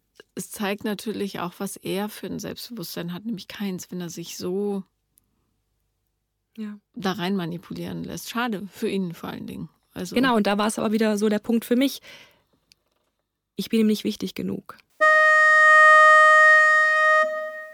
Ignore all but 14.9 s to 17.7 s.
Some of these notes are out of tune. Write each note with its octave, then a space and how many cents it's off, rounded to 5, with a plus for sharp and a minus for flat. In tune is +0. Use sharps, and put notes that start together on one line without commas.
D#5 -5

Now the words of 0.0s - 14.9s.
es zeigt natürlich auch, was er für ein Selbstbewusstsein hat, nämlich keins, wenn er sich so ja. da rein manipulieren lässt. Schade für ihn vor allen Dingen. Also genau, und da war es aber wieder so der Punkt für mich. Ich bin ihm nicht wichtig genug.